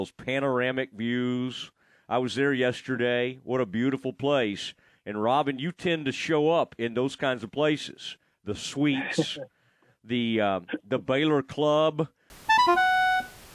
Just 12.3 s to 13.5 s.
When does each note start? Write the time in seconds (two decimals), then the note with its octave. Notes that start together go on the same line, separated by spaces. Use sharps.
12.49 A5
12.58 B5
12.67 F4
12.76 F#5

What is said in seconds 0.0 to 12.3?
those panoramic views. I was there yesterday. What a beautiful place. And Robin, you tend to show up in those kinds of places. The suites, the uh, the Baylor Club.